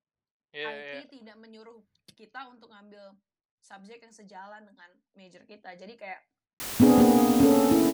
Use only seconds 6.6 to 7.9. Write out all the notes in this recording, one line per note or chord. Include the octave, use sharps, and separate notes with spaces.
B3 C4 D4 G#4
A#3 G#4
C#4 A4
E4